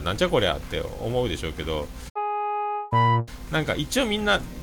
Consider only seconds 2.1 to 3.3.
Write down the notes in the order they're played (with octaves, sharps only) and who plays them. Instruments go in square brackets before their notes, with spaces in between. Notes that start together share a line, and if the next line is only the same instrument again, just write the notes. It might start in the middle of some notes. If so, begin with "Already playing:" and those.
[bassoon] G#4
[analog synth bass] A#2 [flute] B5